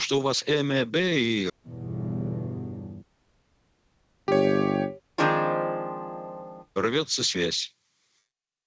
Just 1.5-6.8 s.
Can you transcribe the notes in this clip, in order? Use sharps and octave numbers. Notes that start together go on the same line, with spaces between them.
G1 E2 B2
G1 G4 C#5
D#3 F3 G#3 C4 D4 F4